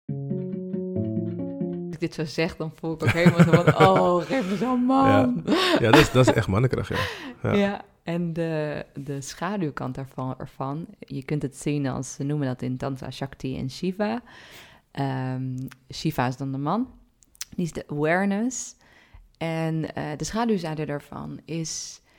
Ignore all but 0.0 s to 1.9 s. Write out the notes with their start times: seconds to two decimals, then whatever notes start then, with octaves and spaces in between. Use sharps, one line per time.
0.09 C#3
0.30 F#3
0.53 F#3
0.73 F#3
0.96 A2
1.16 F3
1.39 C#4
1.60 F3